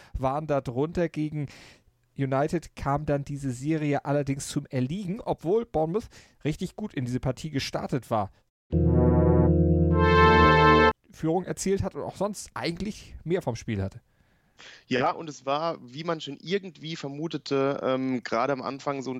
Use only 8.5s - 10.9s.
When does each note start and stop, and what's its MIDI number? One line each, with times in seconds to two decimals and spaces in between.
8.73 10.45 40
8.73 9.45 47
8.73 10.45 51
8.73 10.45 53
9.93 10.88 39
9.93 10.88 69
9.93 10.88 72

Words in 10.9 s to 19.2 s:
Führung erzielt hat und auch sonst eigentlich mehr vom Spiel hatte. Ja, und es war, wie man schon irgendwie vermutete, ähm, gerade am Anfang so ein